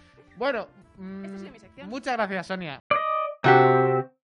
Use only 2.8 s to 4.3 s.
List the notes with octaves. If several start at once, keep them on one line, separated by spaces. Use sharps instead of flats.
D5 D#5
C3 C4 F#4 G4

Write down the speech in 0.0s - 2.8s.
Bueno, mm, Esta ha sido mi sección. muchas gracias, Sonia.